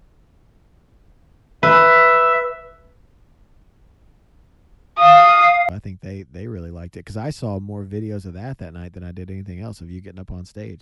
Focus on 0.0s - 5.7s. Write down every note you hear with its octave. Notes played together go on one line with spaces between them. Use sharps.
B4 E5
F5 D#6